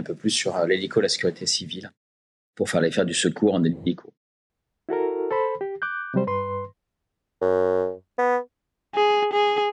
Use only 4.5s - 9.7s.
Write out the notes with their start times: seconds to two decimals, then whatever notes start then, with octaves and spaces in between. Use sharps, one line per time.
4.89 E4 F#4 A4 A#4
5.31 A4 C5 B5
5.61 G4
5.82 D6 F#6 G6
6.14 C3 F#3 G3 C5
6.27 G2 B4 C6
7.42 F#2
8.19 B3
8.95 G#4
9.33 G#4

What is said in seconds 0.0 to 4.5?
un peu plus sur l'hélico, la sécurité civile, pour faire, faire du secours en hélico.